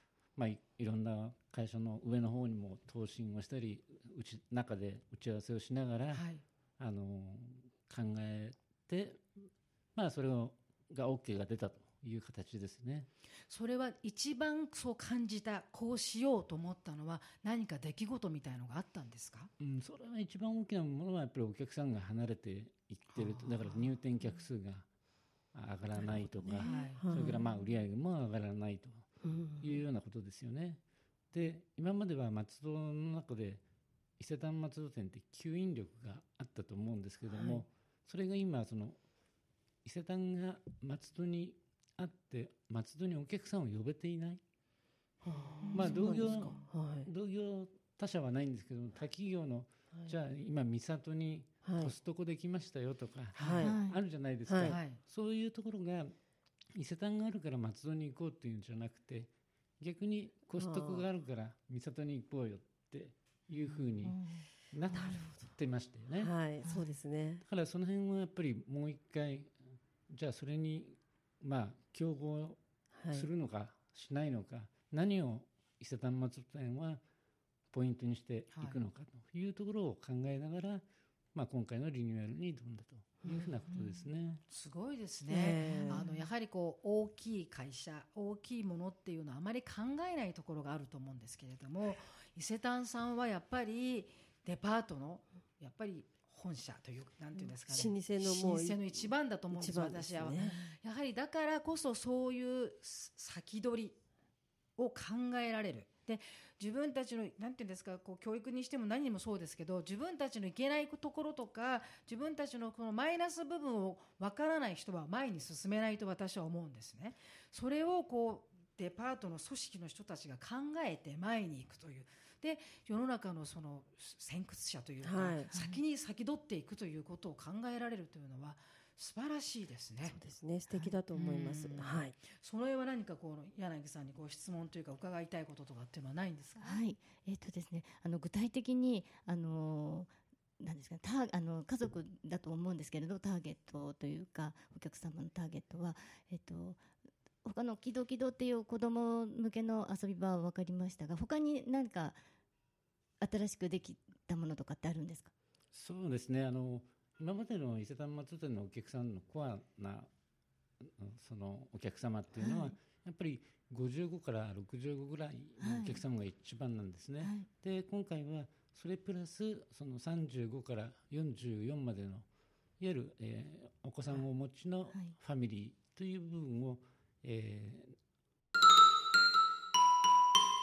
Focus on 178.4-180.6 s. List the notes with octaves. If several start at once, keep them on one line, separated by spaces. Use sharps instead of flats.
F6
E6
D#6
E6
F6
E6
B5
B5
C6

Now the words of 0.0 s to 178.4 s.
まあ、いいろんな会社の上の方にも答申をしたりうち中で打ち合わせをしながら、はい。あの考えて、まあ、それを が OK が出たという形ですね。それは一番そう感じたこうしようと思ったのは何か出来事みたいのがあったんですか？うん、それは一番大きなものはやっぱりお客さんが離れていってると。だから入店客数が上がらないとか、はい。それからまあ売り上げも上がらないというようなことですよね。で今までは松戸の中で伊勢丹松戸店って吸引力があったと思うんですけども、それが今その伊勢丹が松戸にあって松戸にお客さんを呼べていない。まあ同業はい。同業他社はないんですけど他企業の、じゃあ今三郷にはい。コストコできましたよとか、はい。あるじゃないですか、はい。はい。そういうところが伊勢丹があるから松戸に行こうっていうんじゃなくて逆にコストコがあるから三郷に行こうよっていうふうになってましたよね。はい。そうですね。だからその辺はやっぱりもう一回じゃあそれにまあ競合はいするのかしないのか、何を伊勢丹松戸店はポイントにしていくのかというところを考えながら、まあ、今回のリニューアルに挑んだというふうなことですね。すごいですね。あのやはりこう大きい会社、大きいものっていうのはあまり考えないところがあると思うんですけれども、伊勢丹さんはやっぱりデパートのやっぱり本社というなんていうんですかね。老舗のもう老舗の一番だと思うんです。ね私はやはりだからこそそういう先取りを考えられる。で自分たちのなんていうんですかこう教育にしても何にもそうですけど自分たちのいけないところとか自分たちのこのマイナス部分をわからない人は前に進めないと私は思うんですね。それをこうデパートの組織の人たちが考えて前に行くという。で世の中のその先駆者というか、はい。先に先取っていくということを考えられるというのは素晴らしいですね。そうですね。素敵だと思います、うん。はい。それは何かこう柳さんにご質問というか伺いたいこととかっていうのはないんですか？はい、えっ、とですね、あの具体的にあのなんですかタあの家族だと思うんですけれどターゲットというかお客様のターゲットはえっ、と他のキドキドっていう子供向けの遊び場は分かりましたが他に何か新しくできたものとかってあるんですか？そうですね。あの今までの伊勢丹松店のお客さんのコアなうんそのお客様っていうのは、やっぱり 55から65ぐらいのお客様が一番なんですね、はい。で今回はそれプラスその35から44までのいわ ゆる、えーお子さんをお持ちのはいファミリーという部分を、えー